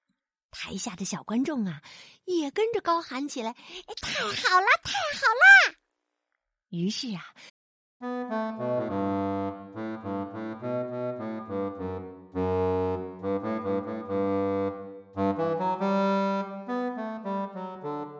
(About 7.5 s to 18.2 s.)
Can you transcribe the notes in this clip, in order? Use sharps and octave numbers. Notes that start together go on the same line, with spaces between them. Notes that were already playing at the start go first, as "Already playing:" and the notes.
B3
A3
B2
A2
G2
A2
G2
A2
B2
B2
A2
G2
F#2
F#2
G2
A2
G2
A2
G2
G2
E3
F#3
G3
B3
A3
G3
F#3
D3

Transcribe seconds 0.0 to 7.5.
台下的小观众啊，也跟着高喊起来：“太好了，太好了！”于是啊，